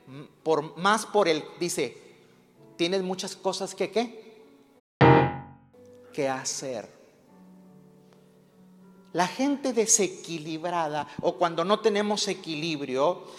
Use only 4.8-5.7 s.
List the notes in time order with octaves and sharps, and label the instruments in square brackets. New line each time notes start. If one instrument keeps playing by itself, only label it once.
[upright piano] F#1 F2 C3 D#3